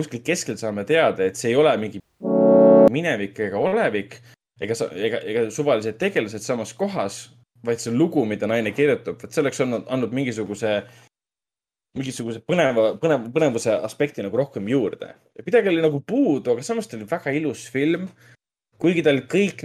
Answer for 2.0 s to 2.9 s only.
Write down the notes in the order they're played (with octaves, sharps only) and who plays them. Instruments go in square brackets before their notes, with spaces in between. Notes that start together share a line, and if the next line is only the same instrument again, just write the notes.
[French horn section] D#3 F#3 A3 C#4 C#5